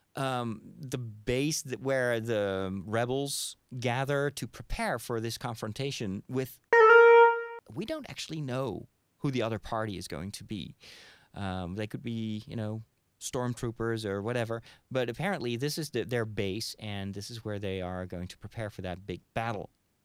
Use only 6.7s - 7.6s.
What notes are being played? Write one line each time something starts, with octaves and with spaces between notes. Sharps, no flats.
A#4
A4
A#4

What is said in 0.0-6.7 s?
um, the base that where the rebels gather to prepare for this confrontation with.